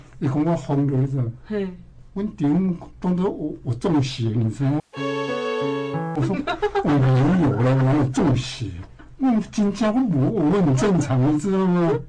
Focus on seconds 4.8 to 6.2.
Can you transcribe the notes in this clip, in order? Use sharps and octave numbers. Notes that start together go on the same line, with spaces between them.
C#3 A4 C#5
B3
C#3
E3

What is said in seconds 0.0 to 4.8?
你讲我疯了，你知道？嘿。我顶当作我我中邪，你知道吗？